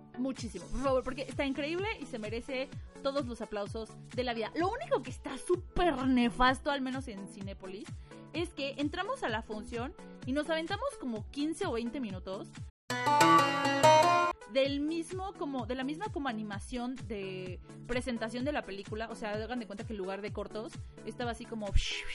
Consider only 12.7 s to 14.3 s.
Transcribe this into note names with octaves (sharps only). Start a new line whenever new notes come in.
B3
D4
E3
C#4
C#4
D#4
F4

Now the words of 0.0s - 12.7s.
Muchísimo, por favor, porque está increíble y se merece todos los aplausos de la vida. Lo único que está súper nefasto, al menos en Cinépolis, es que entramos a la función y nos aventamos como 15 o 20 minutos